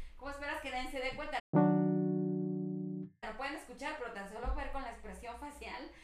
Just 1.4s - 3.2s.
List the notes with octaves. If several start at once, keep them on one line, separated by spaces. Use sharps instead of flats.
D#3 F#3 D4 F#4